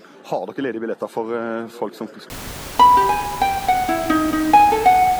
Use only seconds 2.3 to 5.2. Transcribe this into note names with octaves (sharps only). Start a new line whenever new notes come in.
B5
G4
G#5
G5
F#5
E4
D#4
D#4
G#5
A4
F#5